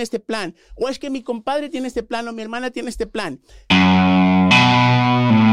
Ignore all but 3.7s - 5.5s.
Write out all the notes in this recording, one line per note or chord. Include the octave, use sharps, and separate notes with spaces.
F#2
B2
A2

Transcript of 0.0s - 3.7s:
este plan, o es que mi compadre tiene este plan, o mi hermana tiene este plan.